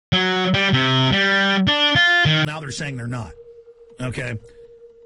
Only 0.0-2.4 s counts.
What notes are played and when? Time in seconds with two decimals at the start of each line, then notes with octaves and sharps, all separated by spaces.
0.13 F#3
0.54 G3
0.73 C3
1.12 G3
1.67 D4
1.96 F4
2.26 D#3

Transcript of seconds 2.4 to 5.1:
Now they're saying they're not. Okay?